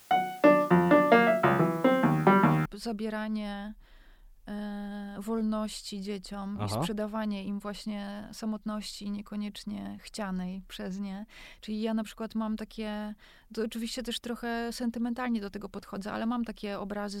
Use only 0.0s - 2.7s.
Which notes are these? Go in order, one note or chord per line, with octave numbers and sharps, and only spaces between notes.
F#5
D4
F2
D4
A#3
E5
C#2
E3
C4
D#2
G3
D#2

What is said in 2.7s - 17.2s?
zabieranie wolności dzieciom Aha. i sprzedawanie im właśnie samotności niekoniecznie chcianej przez nie. Czyli ja na przykład mam takie, to oczywiście też trochę sentymentalnie do tego podchodzę, ale mam takie obrazy